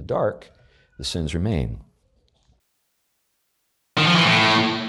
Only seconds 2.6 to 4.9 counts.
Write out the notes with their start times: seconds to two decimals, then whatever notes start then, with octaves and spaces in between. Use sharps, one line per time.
3.98 D#3
4.07 F3
4.16 E3
4.25 A2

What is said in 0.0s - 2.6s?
the dark, the sins remain.